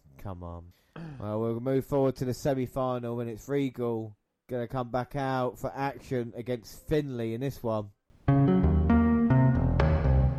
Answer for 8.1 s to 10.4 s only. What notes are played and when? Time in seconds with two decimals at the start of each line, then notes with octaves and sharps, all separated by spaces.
8.28 C#3
8.48 F#3
8.63 D#2
8.90 A#3
9.30 C3
9.55 E1
9.81 D#2
10.04 C2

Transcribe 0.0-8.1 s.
come on. Well, we'll move forward to the semi-final, and it's Regal going to come back out for action against Finlay in this one,